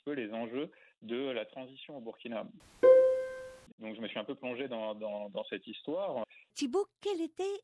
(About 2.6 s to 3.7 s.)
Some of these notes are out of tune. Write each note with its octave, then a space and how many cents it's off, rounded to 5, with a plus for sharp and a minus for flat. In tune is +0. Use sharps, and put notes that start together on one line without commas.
C5 -15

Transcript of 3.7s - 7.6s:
Donc, je me suis un peu plongé dans, dans, dans cette histoire. Thibault, quel était